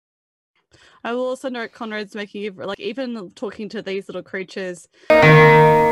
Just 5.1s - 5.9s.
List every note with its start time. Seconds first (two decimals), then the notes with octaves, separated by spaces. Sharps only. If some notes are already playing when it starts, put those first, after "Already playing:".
Already playing: A#3 D#4
5.22 D#3